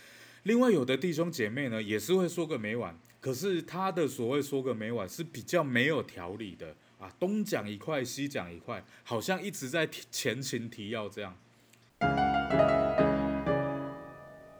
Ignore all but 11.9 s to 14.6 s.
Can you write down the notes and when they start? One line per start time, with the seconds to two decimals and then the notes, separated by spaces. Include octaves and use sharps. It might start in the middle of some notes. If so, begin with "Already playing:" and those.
12.01 C#2 C#3 E3 F5
12.17 F#5
12.34 F5
12.50 C#2 C#3 E3 E5
12.59 D#5
12.68 E5
12.98 C#2 C#3 E3 D#5
13.46 C#3 E3 D5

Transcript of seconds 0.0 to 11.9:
另外，有的弟兄姐妹呢，也是会说个没完，可是他的所谓说个没完，是比较没有条理的啊，东讲一块，西讲一块，好像一直在前情提要这样。